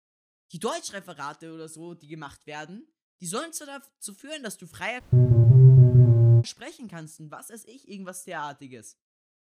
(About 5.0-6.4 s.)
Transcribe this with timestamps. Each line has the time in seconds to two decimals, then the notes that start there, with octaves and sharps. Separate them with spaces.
5.12 B2
5.31 A#2
5.50 C3
5.77 B2
5.94 B2
6.05 A#2